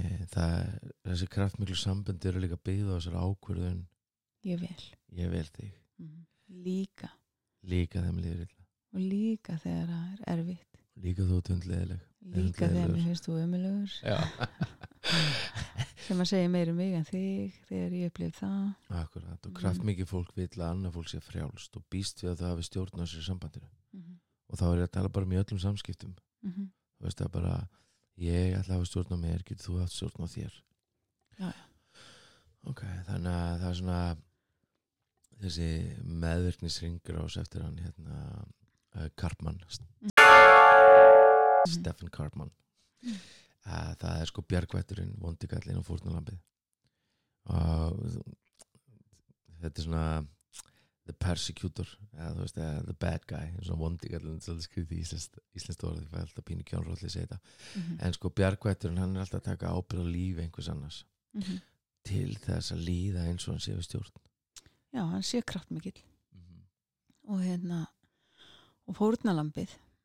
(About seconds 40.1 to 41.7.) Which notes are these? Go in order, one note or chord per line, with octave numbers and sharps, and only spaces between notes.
A4 C#5 D5 F5 F#5 G#5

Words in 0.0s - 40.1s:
það er, þessi kraftmiklu sambönd eru líka byggð á þessar ákvörðun. Ég vel. Ég vel þig. Mm. líka. Líka þeim liður illa. Og líka þegar það er erfitt. Líka þú tundleðileg líka þegar mér finnst þú ömulegur já, sem að segja meira um mig en þig þegar ég upplif það. Akkurat og Mhm. kraftmikið fólk vil að annað fólk sé frjálst og býst við að það hafi stjórn á sér sambandinu. Mm -hmm. og þá er ég að tala bara um í öllum samskiptum. Mm þú veist það bara ég ætla að hafa stjórn á mér, getur þú haft stjórn á þér? Já, ok, þannig að það er svona þessi meðvirknisringur ás eftir hann hérna uh, Karpmann, mm Mhm.